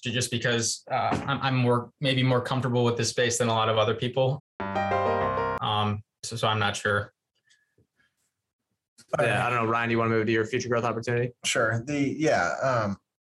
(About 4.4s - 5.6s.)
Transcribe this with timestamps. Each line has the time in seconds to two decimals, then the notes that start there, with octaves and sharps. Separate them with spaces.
4.60 G2
4.75 G2 D#5 G5
4.91 G3 C5 F5
5.05 A#3 A#4 D#5
5.21 C2 C5
5.37 A#4